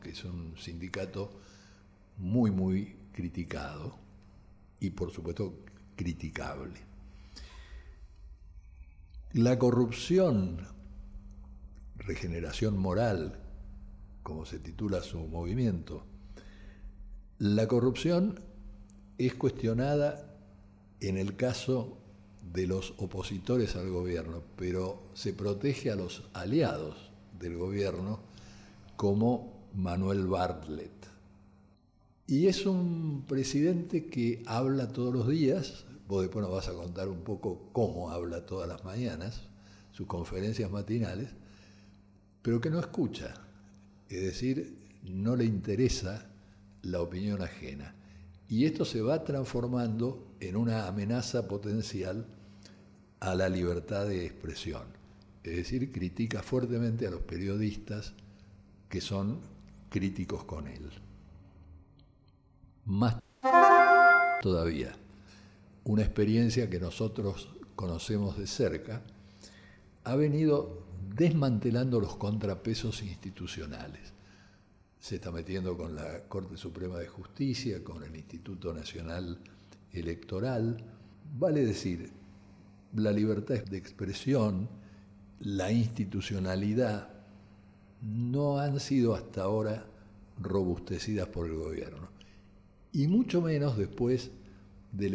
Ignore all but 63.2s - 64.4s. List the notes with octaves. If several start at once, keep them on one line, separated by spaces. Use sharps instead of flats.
C4
F4
G4
F4
F5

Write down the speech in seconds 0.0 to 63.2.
que es un sindicato muy, muy criticado y por supuesto criticable. La corrupción regeneración moral, como se titula su movimiento, la corrupción es cuestionada en el caso de los opositores al gobierno, pero se protege a los aliados del gobierno como Manuel Bartlett. Y es un presidente que habla todos los días, vos después nos vas a contar un poco cómo habla todas las mañanas, sus conferencias matinales, pero que no escucha, es decir, no le interesa la opinión ajena. Y esto se va transformando en una amenaza potencial a la libertad de expresión. Es decir, critica fuertemente a los periodistas que son críticos con él. Más